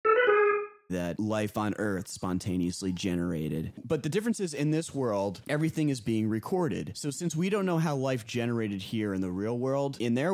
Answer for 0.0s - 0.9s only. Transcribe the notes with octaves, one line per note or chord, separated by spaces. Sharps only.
A4
B4
G#4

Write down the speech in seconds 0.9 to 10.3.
that life on Earth spontaneously generated. But the difference is in this world, everything is being recorded. So since we don't know how life generated here in the real world, in their